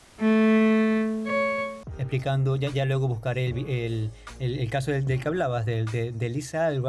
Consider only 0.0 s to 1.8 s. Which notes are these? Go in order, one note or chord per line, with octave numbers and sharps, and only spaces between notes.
A3
C#5